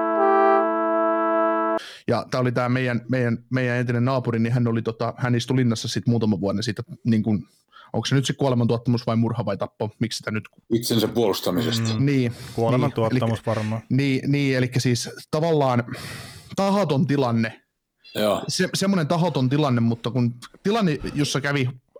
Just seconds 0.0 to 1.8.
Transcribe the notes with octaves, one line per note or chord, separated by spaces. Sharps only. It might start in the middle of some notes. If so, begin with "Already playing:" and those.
Already playing: A3 E4
G4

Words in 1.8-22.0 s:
Ja tämä oli tämä meidän, meidän, meidän entinen naapuri, niin hän, oli tota, hän istui linnassa sitten muutama vuoden siitä, niin kuin, onko se nyt se kuolemantuottamus vai murha vai tappo, miksi sitä nyt... Itsensä puolustamisesta. Mm, niin. Kuolemantuottamus niin, varmaan. Niin, niin, eli siis tavallaan tahaton tilanne, Joo. Se, semmoinen tahaton tilanne, mutta kun tilanne, jossa kävi